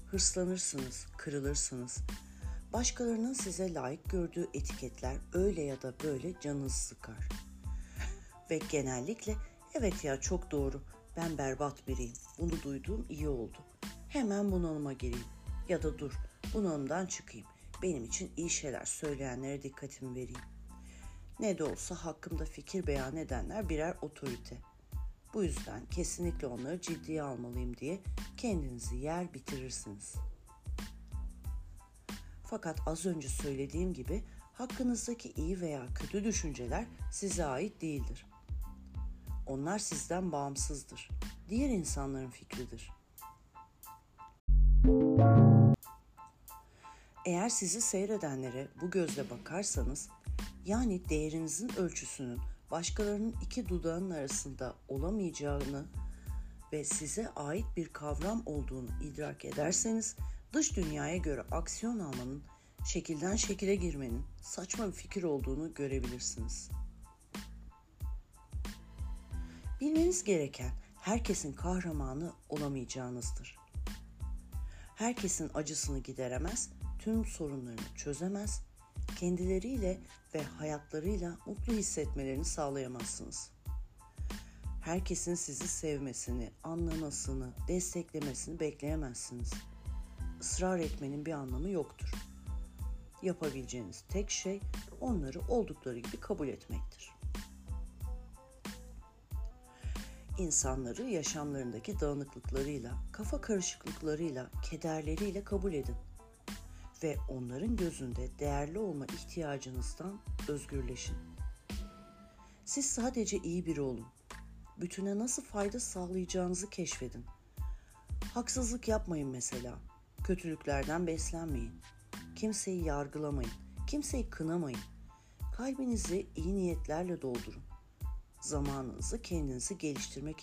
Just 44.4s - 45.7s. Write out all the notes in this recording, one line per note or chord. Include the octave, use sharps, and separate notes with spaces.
F#1
C4 A4
D#4
A2 A3 C#5 F5
C#3 A3 G4